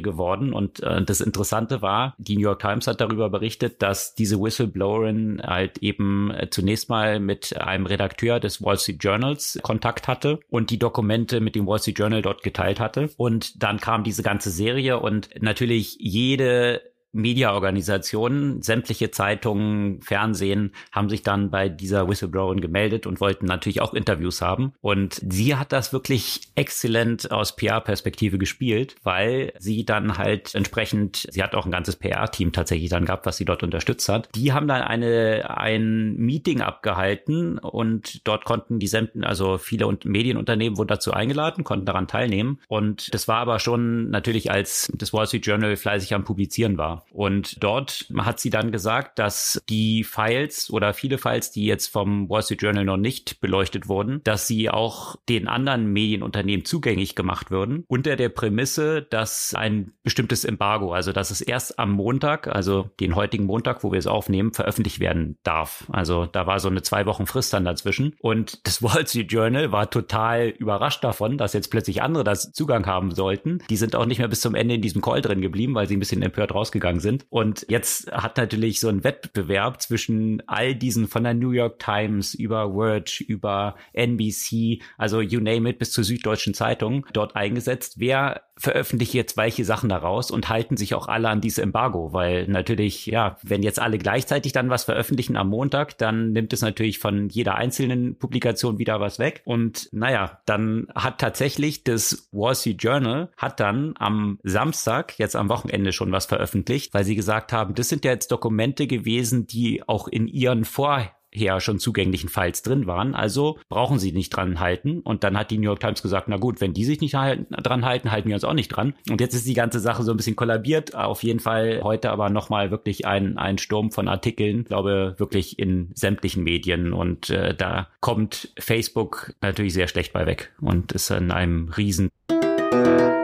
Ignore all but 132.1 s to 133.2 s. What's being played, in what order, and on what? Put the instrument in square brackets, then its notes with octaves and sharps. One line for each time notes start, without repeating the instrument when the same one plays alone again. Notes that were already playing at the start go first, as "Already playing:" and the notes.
[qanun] E4
G4
D#5
B2
E4
A#4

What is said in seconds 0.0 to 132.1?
geworden. Und äh, das Interessante war, die New York Times hat darüber berichtet, dass diese Whistleblowerin halt eben äh, zunächst mal mit einem Redakteur des Wall Street Journals Kontakt hatte und die Dokumente mit dem Wall Street Journal dort geteilt hatte. Und dann kam diese ganze Serie. Und natürlich jede Mediaorganisationen, sämtliche Zeitungen, Fernsehen haben sich dann bei dieser Whistleblowerin gemeldet und wollten natürlich auch Interviews haben. Und sie hat das wirklich exzellent aus PR-Perspektive gespielt, weil sie dann halt entsprechend, sie hat auch ein ganzes PR-Team tatsächlich dann gehabt, was sie dort unterstützt hat. Die haben dann eine, ein Meeting abgehalten und dort konnten die sämten, also viele Medienunternehmen wurden dazu eingeladen, konnten daran teilnehmen. Und das war aber schon natürlich als das Wall Street Journal fleißig am Publizieren war. Und dort hat sie dann gesagt, dass die Files oder viele Files, die jetzt vom Wall Street Journal noch nicht beleuchtet wurden, dass sie auch den anderen Medienunternehmen zugänglich gemacht würden, unter der Prämisse, dass ein bestimmtes Embargo, also dass es erst am Montag, also den heutigen Montag, wo wir es aufnehmen, veröffentlicht werden darf. Also da war so eine zwei Wochen Frist dann dazwischen. Und das Wall Street Journal war total überrascht davon, dass jetzt plötzlich andere das Zugang haben sollten. Die sind auch nicht mehr bis zum Ende in diesem Call drin geblieben, weil sie ein bisschen empört rausgegangen sind. Und jetzt hat natürlich so ein Wettbewerb zwischen all diesen von der New York Times über Verge, über NBC, also you name it, bis zur Süddeutschen Zeitung dort eingesetzt. Wer veröffentlicht jetzt welche Sachen daraus und halten sich auch alle an dieses Embargo, weil natürlich, ja, wenn jetzt alle gleichzeitig dann was veröffentlichen am Montag, dann nimmt es natürlich von jeder einzelnen Publikation wieder was weg. Und naja, dann hat tatsächlich das Wall Street Journal hat dann am Samstag, jetzt am Wochenende schon was veröffentlicht, weil sie gesagt haben, das sind ja jetzt Dokumente gewesen, die auch in ihren Vor her schon zugänglichen Files drin waren. Also brauchen sie nicht dran halten. Und dann hat die New York Times gesagt, na gut, wenn die sich nicht dran halten, halten wir uns auch nicht dran. Und jetzt ist die ganze Sache so ein bisschen kollabiert. Auf jeden Fall heute aber nochmal wirklich ein, ein Sturm von Artikeln, ich glaube wirklich in sämtlichen Medien. Und äh, da kommt Facebook natürlich sehr schlecht bei weg und ist in einem riesen